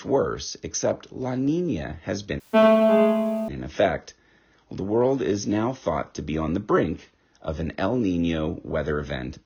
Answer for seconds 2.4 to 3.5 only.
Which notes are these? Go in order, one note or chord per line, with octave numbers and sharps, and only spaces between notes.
A3
G#3